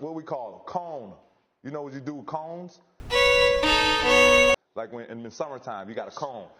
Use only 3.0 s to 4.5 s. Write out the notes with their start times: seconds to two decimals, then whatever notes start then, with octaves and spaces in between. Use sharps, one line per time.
3.10 B4 C#5
3.63 D#4 A4
4.05 B3 C#5